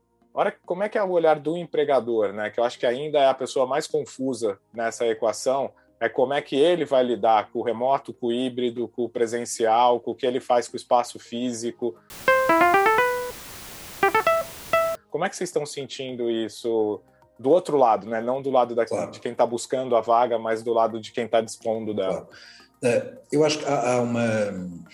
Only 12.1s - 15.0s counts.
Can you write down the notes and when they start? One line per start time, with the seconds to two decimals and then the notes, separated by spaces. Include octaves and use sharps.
12.28 C5
12.49 E4
12.61 F4
12.74 G4
12.86 A4
12.98 B4
14.03 G4
14.15 A4
14.27 E5
14.73 E5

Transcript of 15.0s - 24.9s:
Como é que vocês estão sentindo isso? do outro lado, né? Não do lado da, claro. de quem está buscando a vaga, mas do lado de quem está dispondo dela. Claro. Uh, eu acho que há, há, uma.